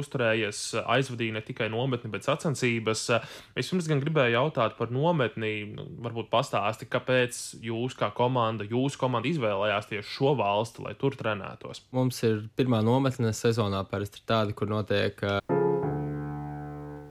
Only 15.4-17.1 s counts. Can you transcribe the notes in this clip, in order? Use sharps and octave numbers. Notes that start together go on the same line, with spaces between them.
C#3 F3 G#4 A4
D2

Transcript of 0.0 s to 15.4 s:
uzturējies, aizvadīja ne tikai nometni, bet sacensības. Es pirms gan gribēju jautāt par nometni, nu, varbūt pastāsti, kāpēc jūs kā komanda, jūsu komanda izvēlējās tieši šo valsti, lai tur trenētos. Mums ir pirmā nometne sezonā parasti tāda, kur notiek